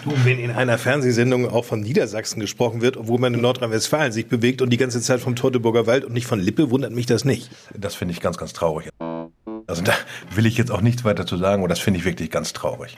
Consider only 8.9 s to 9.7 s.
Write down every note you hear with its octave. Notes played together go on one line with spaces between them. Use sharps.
E2
A2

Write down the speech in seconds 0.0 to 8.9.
Du, wenn in einer Fernsehsendung auch von Niedersachsen gesprochen wird, obwohl man in Nordrhein-Westfalen sich bewegt und die ganze Zeit vom Teutoburger Wald und nicht von Lippe, wundert mich das nicht. Das finde ich ganz, ganz traurig.